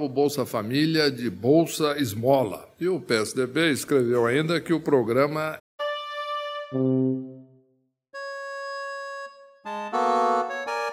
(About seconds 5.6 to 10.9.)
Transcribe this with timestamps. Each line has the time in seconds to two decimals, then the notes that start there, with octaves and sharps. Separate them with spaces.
5.80 D5
6.73 C3
8.14 C#5
9.65 G#3 A5
9.92 A#3 B3 F#4 A4
10.50 C#5
10.67 A#4 D5 G#5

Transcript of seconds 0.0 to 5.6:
o Bolsa Família de Bolsa Esmola. E o PSDB escreveu ainda que o programa